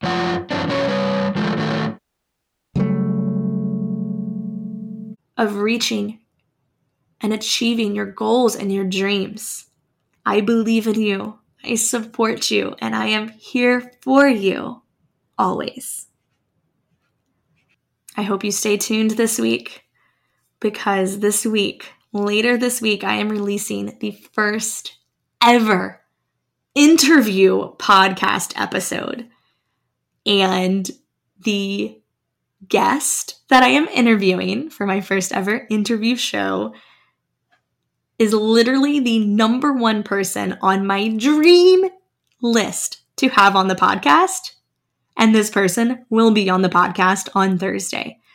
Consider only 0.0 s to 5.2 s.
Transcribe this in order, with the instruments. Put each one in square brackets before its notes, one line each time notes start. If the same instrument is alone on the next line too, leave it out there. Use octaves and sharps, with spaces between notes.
[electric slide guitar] F#2 F3 F4 F#5
F#2 E3 C4 D4
E2 B2 F#3 C#4 F#4 C#5
G3 B4 C#5
D#3 F3 G#3 A3
A2 D#3 F#3 A3
[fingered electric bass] C#3 F#3 G3 A3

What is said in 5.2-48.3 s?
of reaching and achieving your goals and your dreams. I believe in you. I support you and I am here for you always. I hope you stay tuned this week because this week, later this week, I am releasing the first ever interview podcast episode. And the guest that I am interviewing for my first ever interview show is literally the number one person on my dream list to have on the podcast. And this person will be on the podcast on Thursday.